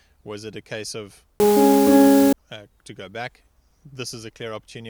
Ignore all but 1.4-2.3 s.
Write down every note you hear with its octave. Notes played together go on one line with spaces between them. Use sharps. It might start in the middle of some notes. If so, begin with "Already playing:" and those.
Already playing: G#3
C#4
C#4